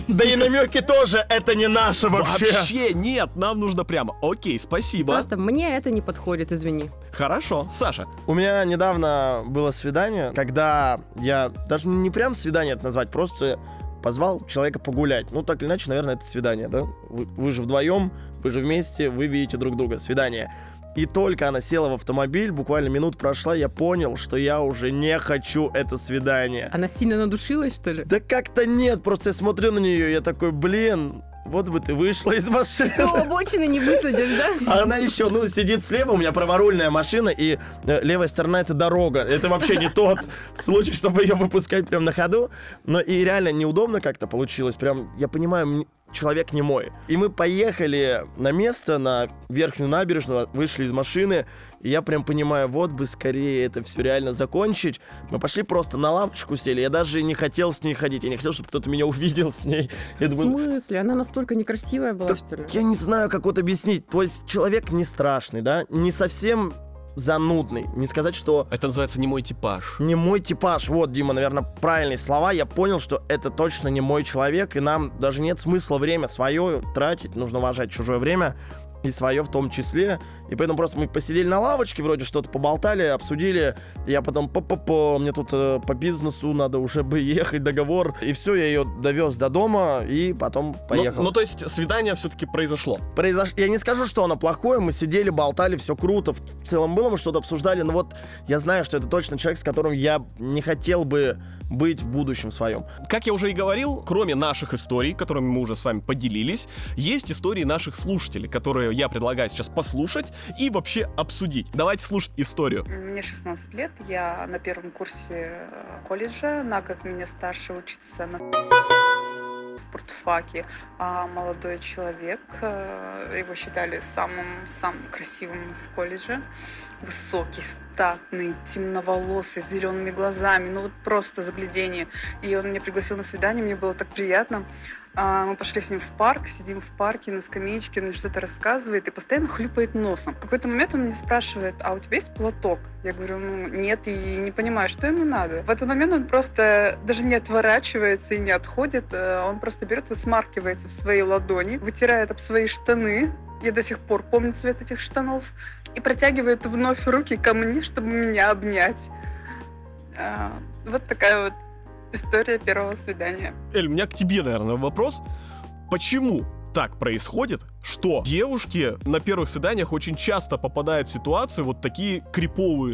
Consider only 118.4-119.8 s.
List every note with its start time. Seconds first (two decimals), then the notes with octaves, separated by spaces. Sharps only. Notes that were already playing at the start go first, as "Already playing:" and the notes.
Already playing: B2 C#4
118.53 D#5
118.71 B4
118.90 B4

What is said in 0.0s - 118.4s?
Да и намеки тоже, это не наше вообще. Вообще нет, нам нужно прямо. Окей, спасибо. Просто мне это не подходит, извини. Хорошо, Саша. У меня недавно было свидание, когда я даже не прям свидание это назвать, просто позвал человека погулять. Ну, так или иначе, наверное, это свидание, да? Вы, вы же вдвоем, вы же вместе, вы видите друг друга. Свидание. И только она села в автомобиль, буквально минут прошла, я понял, что я уже не хочу это свидание. Она сильно надушилась, что ли? Да как-то нет, просто я смотрю на нее, я такой, блин, вот бы ты вышла из машины. Ну, обочины не высадишь, да? А она еще, ну, сидит слева, у меня праворульная машина, и э, левая сторона это дорога. Это вообще не тот случай, чтобы ее выпускать прям на ходу. Но и реально неудобно как-то получилось. Прям, я понимаю, человек не мой. И мы поехали на место, на верхнюю набережную, вышли из машины, и я прям понимаю, вот бы скорее это все реально закончить. Мы пошли просто на лавочку сели, я даже не хотел с ней ходить, я не хотел, чтобы кто-то меня увидел с ней. Я В думаю, смысле? Она настолько некрасивая была, что ли? Я не знаю, как вот объяснить. То есть человек не страшный, да, не совсем занудный. Не сказать, что... Это называется не мой типаж. Не мой типаж. Вот, Дима, наверное, правильные слова. Я понял, что это точно не мой человек, и нам даже нет смысла время свое тратить. Нужно уважать чужое время. И свое в том числе. И поэтому просто мы посидели на лавочке, вроде что-то поболтали, обсудили. Я потом по по по мне тут э, по бизнесу надо уже бы ехать, договор. И все, я ее довез до дома и потом поехал. Ну, ну, то есть свидание все-таки произошло. Произош... Я не скажу, что оно плохое, мы сидели, болтали, все круто. В в целом было, мы что-то обсуждали, но вот я знаю, что это точно человек, с которым я не хотел бы быть в будущем своем. Как я уже и говорил, кроме наших историй, которыми мы уже с вами поделились, есть истории наших слушателей, которые я предлагаю сейчас послушать и вообще обсудить. Давайте слушать историю. Мне 16 лет, я на первом курсе э, колледжа, на год меня старше учится на